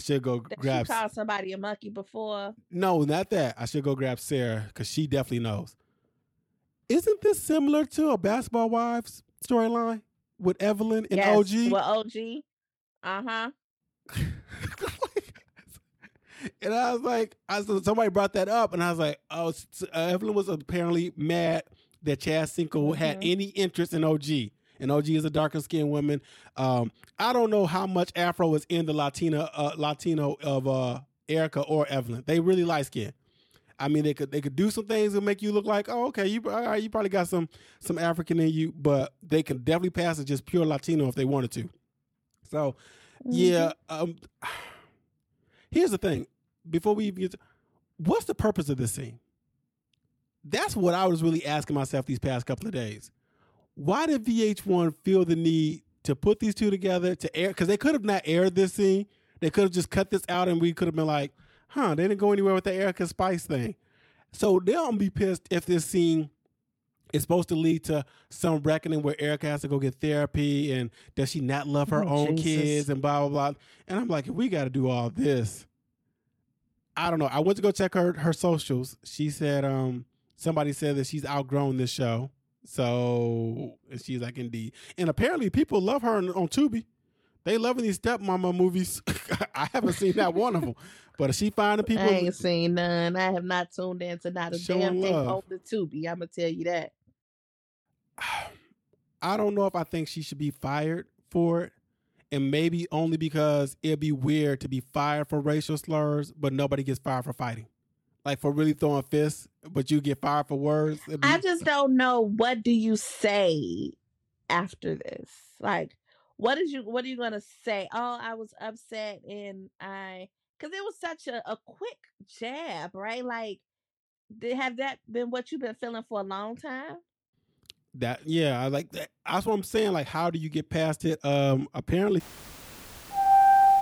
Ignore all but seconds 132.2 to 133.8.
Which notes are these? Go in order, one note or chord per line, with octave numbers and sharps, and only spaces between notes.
G5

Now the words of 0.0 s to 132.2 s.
should go That grab. you called somebody a monkey before. No, not that. I should go grab Sarah because she definitely knows. Isn't this similar to a Basketball Wives storyline with Evelyn and yes, OG? Well, OG. Uh huh. and I was like, I was, somebody brought that up, and I was like, oh, uh, Evelyn was apparently mad that Chad Cinco had Mhm. any interest in OG. And OG is a darker skinned woman. Um, I don't know how much Afro is in the Latina uh, Latino of uh, Erica or Evelyn. They really light skin. I mean, they could they could do some things that make you look like, oh, okay, you all right, you probably got some some African in you, but they can definitely pass as just pure Latino if they wanted to. So, yeah. Um, here's the thing: before we even get, to, what's the purpose of this scene? That's what I was really asking myself these past couple of days. Why did VH1 feel the need to put these two together to air? Because they could have not aired this scene. They could have just cut this out, and we could have been like, "Huh, they didn't go anywhere with the Erica Spice thing." So they'll be pissed if this scene is supposed to lead to some reckoning where Erica has to go get therapy, and does she not love her Oh, own Jesus. kids, and blah blah blah. And I'm like, if we got to do all this, I don't know. I went to go check her her socials. She said, um, somebody said that she's outgrown this show. So and she's like, indeed. And apparently, people love her on, on Tubi. They loving these stepmama movies. I haven't seen that one of them, but she finding people? I ain't seen none. I have not tuned in to not a damn thing love. on the Tubi. I'm gonna tell you that. I don't know if I think she should be fired for it. And maybe only because it'd be weird to be fired for racial slurs, but nobody gets fired for fighting. Like for really throwing fists, but you get fired for words. Be- I just don't know what do you say after this. Like, what is you? What are you gonna say? Oh, I was upset and I because it was such a, a quick jab, right? Like, did have that been what you've been feeling for a long time? That yeah, I like that. That's what I'm saying. Like, how do you get past it? Um, apparently